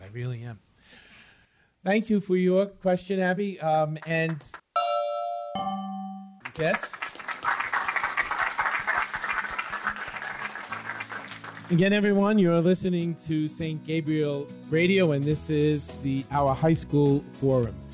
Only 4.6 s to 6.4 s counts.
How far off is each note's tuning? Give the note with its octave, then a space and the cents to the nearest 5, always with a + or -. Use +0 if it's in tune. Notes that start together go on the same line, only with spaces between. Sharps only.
D5 -5 F5 +0 E6 +10
G3 -5 G5 -45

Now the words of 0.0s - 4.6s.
I really am. Thank you for your question, Abby. Um, and